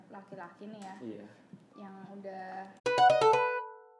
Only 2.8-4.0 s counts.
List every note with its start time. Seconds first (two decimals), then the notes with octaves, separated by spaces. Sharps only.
2.86 B4
2.98 F#5
3.10 D#5
3.21 A4
3.33 B4